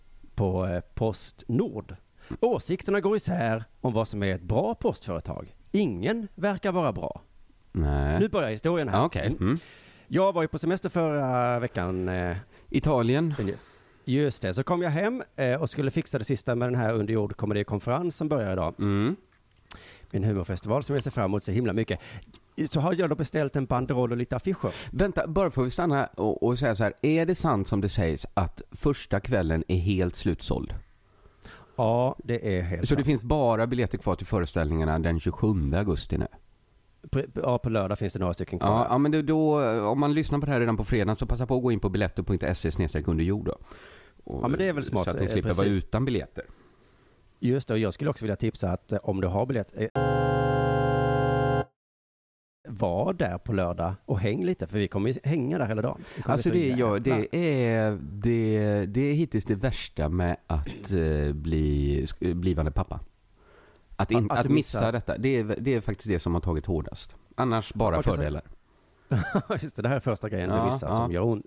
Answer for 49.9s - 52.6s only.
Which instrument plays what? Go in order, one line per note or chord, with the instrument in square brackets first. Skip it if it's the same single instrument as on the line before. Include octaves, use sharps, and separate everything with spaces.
[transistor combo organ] D2 B2 G#4 C5 F5 G5